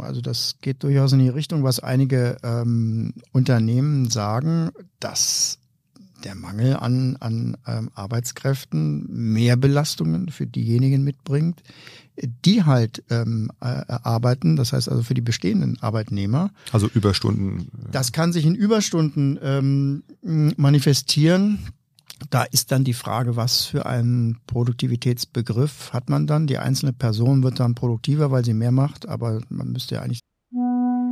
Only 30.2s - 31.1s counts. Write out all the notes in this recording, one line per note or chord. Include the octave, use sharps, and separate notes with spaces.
B3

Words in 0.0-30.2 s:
Also das geht durchaus in die Richtung, was einige ähm, Unternehmen sagen, dass der Mangel an, an ähm, Arbeitskräften mehr Belastungen für diejenigen mitbringt, die halt ähm, äh, arbeiten, das heißt also für die bestehenden Arbeitnehmer. Also Überstunden. Das kann sich in Überstunden ähm, manifestieren. Da ist dann die Frage, was für einen Produktivitätsbegriff hat man dann? Die einzelne Person wird dann produktiver, weil sie mehr macht, aber man müsste ja eigentlich